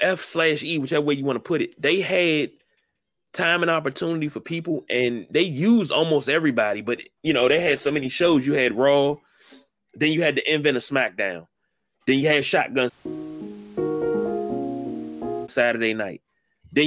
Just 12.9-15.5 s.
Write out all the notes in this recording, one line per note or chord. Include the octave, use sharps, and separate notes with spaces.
D#3 D#4 F#4
G#3
D#3 F#4 A#4
F#4 A#4
G#3
F4 G#4
B2 C#4 F4
A#3 D#4 F#4
B2 F4 G#4